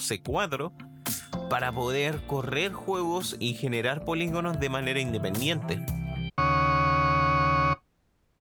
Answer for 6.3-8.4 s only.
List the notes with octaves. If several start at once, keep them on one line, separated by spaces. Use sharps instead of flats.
D#2 C#3 C#5 F#5 C#6 D#6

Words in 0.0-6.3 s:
C4, para poder correr juegos y generar polígonos de manera independiente.